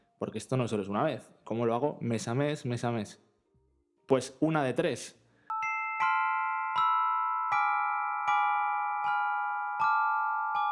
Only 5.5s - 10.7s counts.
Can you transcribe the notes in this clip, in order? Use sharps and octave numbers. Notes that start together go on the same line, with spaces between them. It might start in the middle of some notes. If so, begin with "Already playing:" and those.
Already playing: A5 E6
C7 E7
A5 C6 F6 B6 D7
B5 E6
G#5 D6 F6 B6 D7
G#5 B5 D6 F6 B6 D7
G#5 B5 F6
A5 D6 F6
G#5 D6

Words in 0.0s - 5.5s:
Porque esto no solo es una vez. ¿Cómo lo hago mes a mes, mes a mes? Pues una de tres.